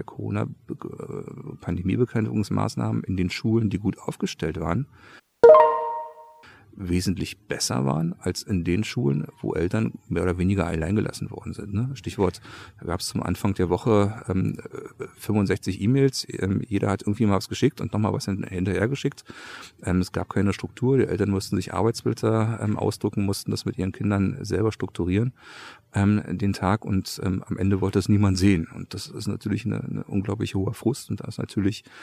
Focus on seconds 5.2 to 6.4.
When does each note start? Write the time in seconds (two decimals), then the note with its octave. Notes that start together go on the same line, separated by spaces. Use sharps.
5.44 A#4
5.49 D#5
5.54 C6
5.60 A#5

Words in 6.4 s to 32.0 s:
wesentlich besser waren als in den Schulen, wo Eltern mehr oder weniger alleingelassen worden sind. Ne? Stichwort, da gab es zum Anfang der Woche ähm, 65 E-Mails, ähm, jeder hat irgendwie mal was geschickt und nochmal was hinterher geschickt. Ähm, es gab keine Struktur, die Eltern mussten sich Arbeitsbilder ähm, ausdrucken, mussten das mit ihren Kindern selber strukturieren ähm, den Tag und ähm, am Ende wollte es niemand sehen. Und das ist natürlich eine, eine unglaublich hoher Frust und da ist natürlich